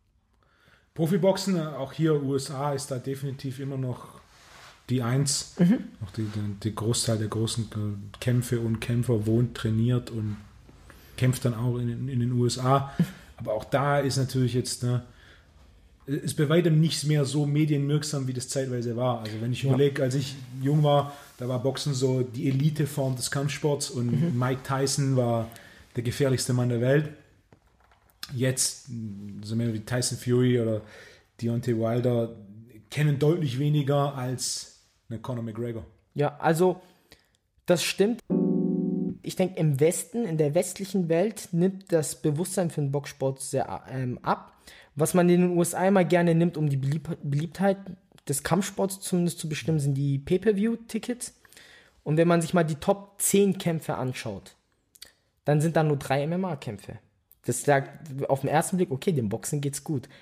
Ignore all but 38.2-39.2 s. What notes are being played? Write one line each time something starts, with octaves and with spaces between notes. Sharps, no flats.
F3 G3 A#3 B3 D4 F#4